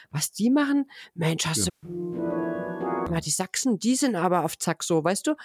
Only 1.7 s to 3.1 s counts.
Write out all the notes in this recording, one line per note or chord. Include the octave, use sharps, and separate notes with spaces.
D#3 F3
E3 A3 B3 D4 E4 B4
E3 C#5
F#3
B3 C4 F4 F#4 G#4 A#4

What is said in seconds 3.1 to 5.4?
du mal die Sachsen, die sind aber auf Zack so, weißt du?